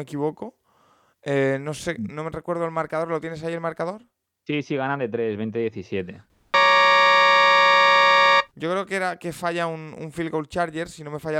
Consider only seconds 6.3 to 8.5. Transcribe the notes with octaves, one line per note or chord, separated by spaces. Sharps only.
C#5 A#5 D6